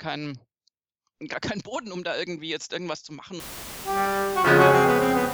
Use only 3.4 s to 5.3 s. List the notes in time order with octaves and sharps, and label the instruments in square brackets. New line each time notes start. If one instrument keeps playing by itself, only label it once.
[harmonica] G3 G4
F#4
[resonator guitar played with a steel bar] F2 C#3 G#3 C#4 [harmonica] F3 F4
[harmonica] F#3 F#4
C4
B3
C4
B3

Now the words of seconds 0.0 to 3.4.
keinen gar keinen Boden, um da irgendwie jetzt irgendwas zu machen.